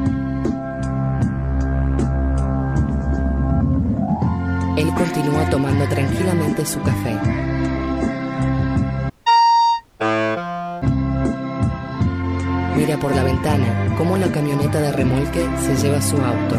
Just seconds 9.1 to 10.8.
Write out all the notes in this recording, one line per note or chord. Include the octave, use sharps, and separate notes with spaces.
A#5
A2
F3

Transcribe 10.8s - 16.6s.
Mira por la ventana cómo la camioneta de remolque se lleva su auto.